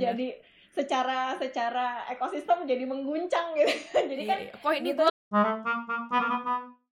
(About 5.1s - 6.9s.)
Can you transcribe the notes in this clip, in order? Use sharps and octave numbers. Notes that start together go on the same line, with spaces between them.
G#3
A3
A#3
A#3
B3
A#3
B3
B3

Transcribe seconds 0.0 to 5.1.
jadi secara secara ekosistem jadi mengguncang gitu. Jadi kan Iya, kok ini gitu gue